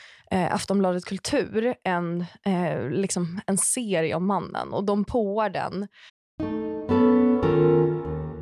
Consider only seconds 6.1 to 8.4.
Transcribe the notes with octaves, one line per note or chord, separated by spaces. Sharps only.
A3 D#4
B3 C#4 A4 B4
D#3 C#4 F4 A4 A#4
D#2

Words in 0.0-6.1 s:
eh, Aftonbladet Kultur en, eh, liksom en serie om mannen och de påar den